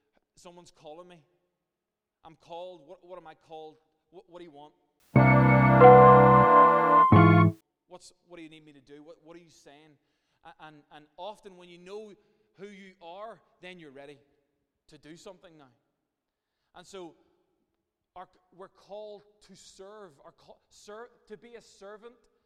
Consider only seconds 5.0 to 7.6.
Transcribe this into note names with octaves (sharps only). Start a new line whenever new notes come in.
C2 E3 A#3 D4 C#7
B4 F#5 C6
G#2 E3 F4 C#6